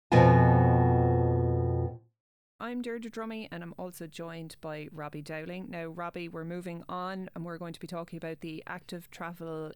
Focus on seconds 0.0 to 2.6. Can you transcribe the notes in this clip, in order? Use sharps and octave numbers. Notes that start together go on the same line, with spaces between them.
F2 B2 F3 B3 F4 G#5